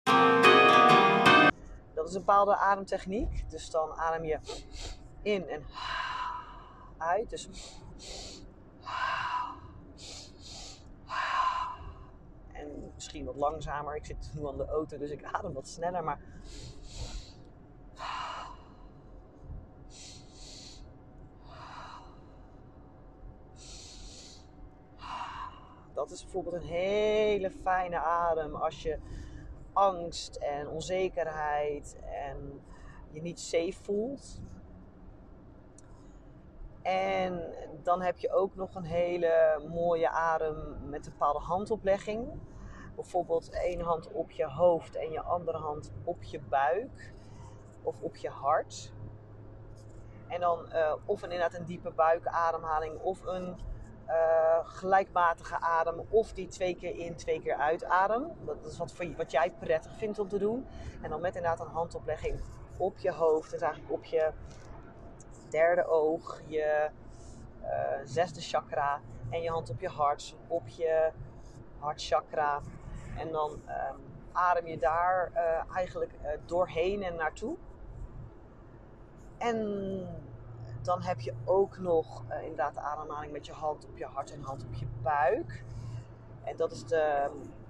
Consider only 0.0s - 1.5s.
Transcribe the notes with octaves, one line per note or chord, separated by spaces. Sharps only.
B2 F3 A#3 C4
E4 F#4 G#4 D5 D#5
A#3 B3
G3 A#3 F4 D#5
D4 D#4 F#4 C5 D5 D#5